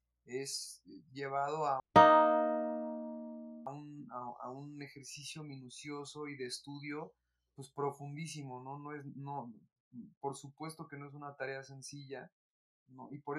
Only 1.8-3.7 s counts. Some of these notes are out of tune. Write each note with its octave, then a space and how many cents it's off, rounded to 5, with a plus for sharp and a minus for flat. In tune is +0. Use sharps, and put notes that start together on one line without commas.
A#3 +10 D#4 +0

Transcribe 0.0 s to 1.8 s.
es llevado a